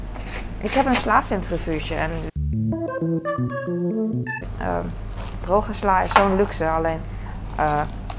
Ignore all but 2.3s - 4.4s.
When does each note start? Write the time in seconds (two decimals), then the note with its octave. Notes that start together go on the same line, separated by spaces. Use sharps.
2.36 D2
2.53 A2
2.72 E4
2.88 C5
3.01 E3
3.25 D5
3.38 B2
3.50 C#5
3.67 F3
3.90 A3
4.13 B2
4.27 A5